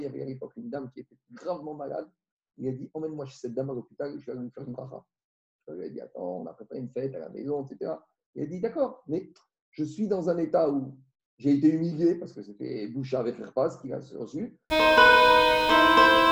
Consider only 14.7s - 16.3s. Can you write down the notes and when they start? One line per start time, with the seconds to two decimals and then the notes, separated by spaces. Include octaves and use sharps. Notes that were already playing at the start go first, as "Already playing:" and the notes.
Already playing: D#4
14.79 C5
14.97 B4
15.69 E4 C5
15.97 C5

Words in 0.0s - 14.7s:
Il y avait à l'époque une dame qui était gravement malade. Il a dit Emmène-moi chez cette dame à l'hôpital, je vais lui faire une bracha. Il a dit Attends, on a préparé une fête à la maison, etc. Il a dit D'accord, mais je suis dans un état où j'ai été humilié parce que c'était Boucha avec Herpas qui a reçu.